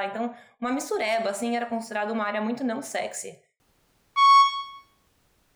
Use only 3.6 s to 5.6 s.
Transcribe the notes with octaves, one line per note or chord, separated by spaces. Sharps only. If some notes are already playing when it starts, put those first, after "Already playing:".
C#6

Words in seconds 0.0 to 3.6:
Então, uma mistureba, assim, era considerado uma área muito não sexy.